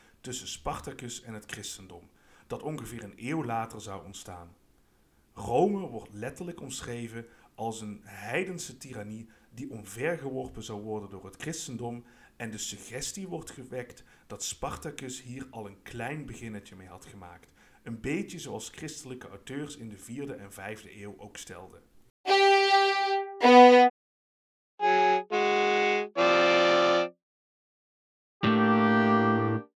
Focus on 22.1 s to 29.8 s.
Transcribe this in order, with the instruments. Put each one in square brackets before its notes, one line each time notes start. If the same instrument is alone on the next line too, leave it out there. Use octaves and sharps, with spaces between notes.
[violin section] G4
B3
[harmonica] F#3 G#4
G#3 F#4
F3 C4 D5
[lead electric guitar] A2 A3 [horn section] A#3 D4 G4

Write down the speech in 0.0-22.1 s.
tussen Spartacus en het christendom, dat ongeveer een eeuw later zou ontstaan. Rome wordt letterlijk omschreven als een heidense tirannie die omvergeworpen zou worden door het christendom en de suggestie wordt gewekt dat Spartacus hier al een klein beginnetje mee had gemaakt. Een beetje zoals christelijke auteurs in de 4e en 5e eeuw ook stelden.